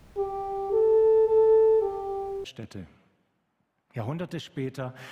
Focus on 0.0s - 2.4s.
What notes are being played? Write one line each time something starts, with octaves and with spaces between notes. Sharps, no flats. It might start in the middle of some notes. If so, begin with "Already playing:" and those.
G4
A4
A4
G4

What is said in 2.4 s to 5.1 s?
Städte. Jahrhunderte später